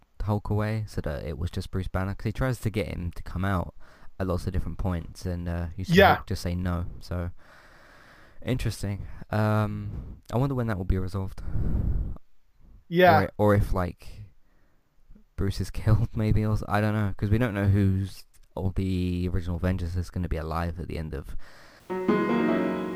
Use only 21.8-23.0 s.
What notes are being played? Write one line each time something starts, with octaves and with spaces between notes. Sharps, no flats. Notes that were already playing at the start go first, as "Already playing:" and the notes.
F#3
E3 G#3
F#3 A#3
D#4
C#4 E4